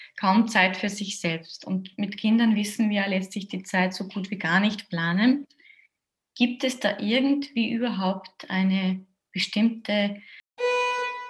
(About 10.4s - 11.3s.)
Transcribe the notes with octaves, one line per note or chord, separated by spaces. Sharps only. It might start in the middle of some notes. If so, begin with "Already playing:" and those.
B4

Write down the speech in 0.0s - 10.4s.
kaum Zeit für sich selbst. Und mit Kindern wissen wir, lässt sich die Zeit so gut wie gar nicht planen. Gibt es da irgendwie überhaupt eine bestimmte